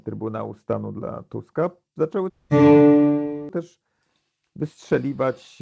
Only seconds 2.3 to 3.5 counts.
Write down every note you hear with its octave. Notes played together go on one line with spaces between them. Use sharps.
D3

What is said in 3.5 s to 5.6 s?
też wystrzeliwać